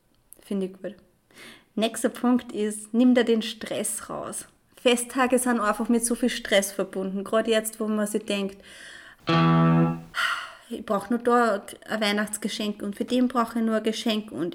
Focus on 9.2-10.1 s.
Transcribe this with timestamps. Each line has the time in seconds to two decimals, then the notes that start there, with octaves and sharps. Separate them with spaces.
9.29 E2 E3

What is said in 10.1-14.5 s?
ich brauche nur da ein Weihnachtsgeschenk und für den brauche ich nur ein Geschenk und